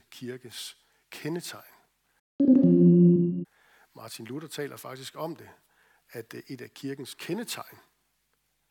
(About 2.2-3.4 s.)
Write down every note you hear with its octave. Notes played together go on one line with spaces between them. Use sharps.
C#4
C4
C#4
F3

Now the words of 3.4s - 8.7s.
Martin Luther taler faktisk om det, at øh, et af kirkens kendetegn,